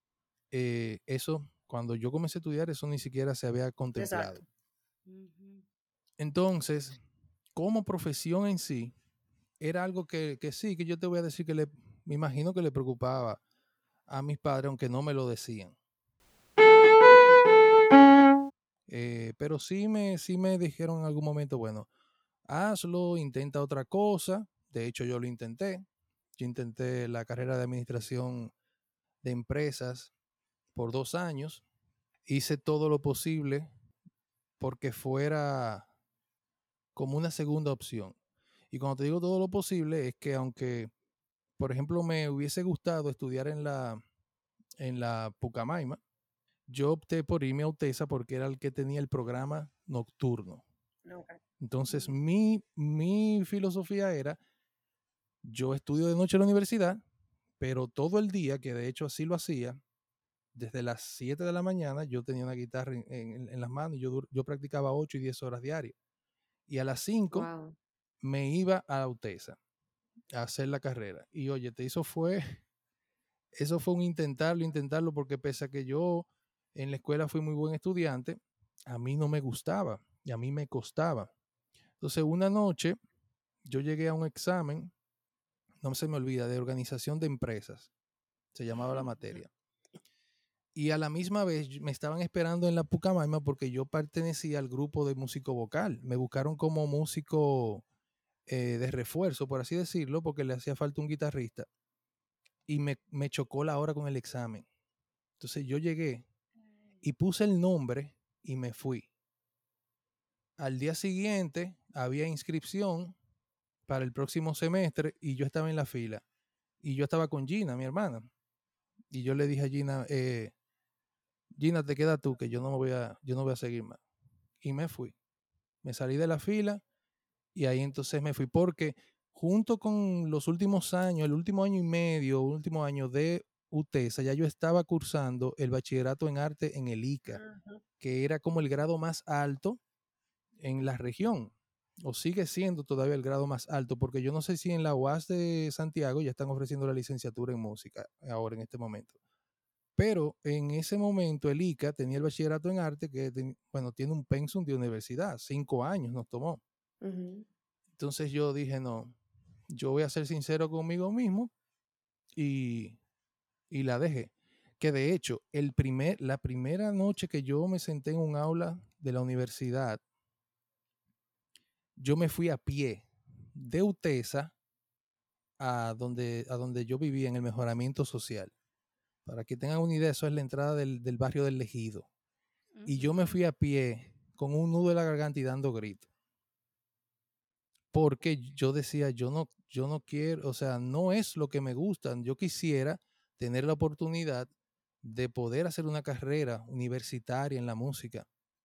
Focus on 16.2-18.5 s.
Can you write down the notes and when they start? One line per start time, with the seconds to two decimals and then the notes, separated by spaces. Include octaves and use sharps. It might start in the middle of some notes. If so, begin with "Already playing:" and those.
16.58 A4
17.02 B4
17.46 A4
17.91 C#4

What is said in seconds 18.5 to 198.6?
Eh, pero sí me, sí me dijeron en algún momento, bueno, hazlo, intenta otra cosa. De hecho, yo lo intenté. Yo intenté la carrera de administración de empresas por dos años. Hice todo lo posible porque fuera como una segunda opción. Y cuando te digo todo lo posible, es que aunque, por ejemplo, me hubiese gustado estudiar en la, en la Pucamaima, yo opté por irme a UTESA porque era el que tenía el programa nocturno. Entonces, mi, mi filosofía era, yo estudio de noche en la universidad, pero todo el día, que de hecho así lo hacía, desde las 7 de la mañana yo tenía una guitarra en, en- en las manos y yo, yo practicaba 8 y 10 horas diarias. Y a las 5 Wow. me iba a la UTESA a hacer la carrera. Y oye, te hizo fue, eso fue un intentarlo, intentarlo, porque pese a que yo en la escuela fui muy buen estudiante, a mí no me gustaba y a mí me costaba. Entonces, una noche yo llegué a un examen, no se me olvida, de organización de empresas, se llamaba la materia. Y a la misma vez me estaban esperando en la Pucamaima porque yo pertenecía al grupo de músico vocal. Me buscaron como músico eh, de refuerzo, por así decirlo, porque le hacía falta un guitarrista. Y me, me chocó la hora con el examen. Entonces yo llegué y puse el nombre y me fui. Al día siguiente había inscripción para el próximo semestre y yo estaba en la fila. Y yo estaba con Gina, mi hermana. Y yo le dije a Gina, eh, Gina, te queda tú, que yo no me voy a, yo no voy a seguir más. Y me fui. Me salí de la fila y ahí entonces me fui porque junto con los últimos años, el último año y medio, último año de UTESA, ya yo estaba cursando el bachillerato en arte en el ICA, que era como el grado más alto en la región, o sigue siendo todavía el grado más alto, porque yo no sé si en la UAS de Santiago ya están ofreciendo la licenciatura en música ahora en este momento. Pero en ese momento el ICA tenía el bachillerato en arte que, bueno, tiene un pensum de universidad, cinco años nos tomó. Entonces yo dije, no, yo voy a ser sincero conmigo mismo y, y la dejé. Que de hecho, el primer, la primera noche que yo me senté en un aula de la universidad, yo me fui a pie de UTESA a donde, a donde yo vivía en el mejoramiento social. Para que tengan una idea, eso es la entrada del, del barrio del Legido. Y yo me fui a pie con un nudo en la garganta y dando gritos. Porque yo decía, yo no, yo no quiero, o sea, no es lo que me gusta. Yo quisiera tener la oportunidad de poder hacer una carrera universitaria en la música